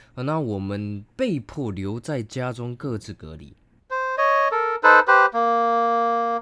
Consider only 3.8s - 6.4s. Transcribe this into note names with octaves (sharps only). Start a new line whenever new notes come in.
C5
C#5 D#5
A4 A#4
D#4 A4 B4 C5
G4 B4 C5
A#3